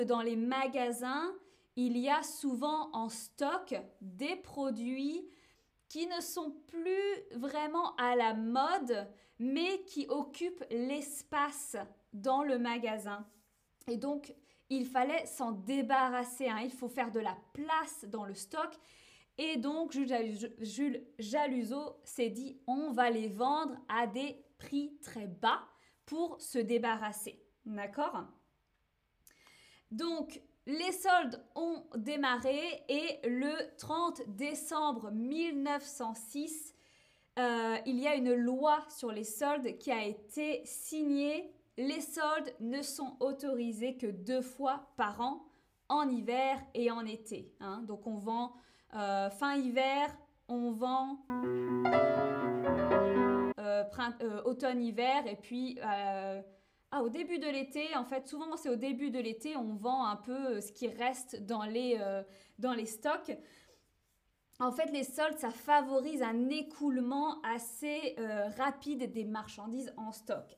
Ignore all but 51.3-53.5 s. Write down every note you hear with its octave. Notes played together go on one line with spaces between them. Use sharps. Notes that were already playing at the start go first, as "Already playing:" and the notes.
Already playing: B3
B2
B2
F5
C#3 D5 E5
C#3
B2
E2 C#5
D5
G3 C#5 D#5
B3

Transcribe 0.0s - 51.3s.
dans les magasins, il y a souvent en stock des produits qui ne sont plus vraiment à la mode, mais qui occupent l'espace dans le magasin. Et donc, il fallait s'en débarrasser. Hein. Il faut faire de la place dans le stock. Et donc, Jules Jaluso s'est dit, on va les vendre à des prix très bas pour se débarrasser. D'accord? Donc, les soldes ont démarré et le 30 décembre 1906, euh, il y a une loi sur les soldes qui a été signée. Les soldes ne sont autorisés que deux fois par an, en hiver et en été. Hein. Donc on vend euh, fin hiver, on vend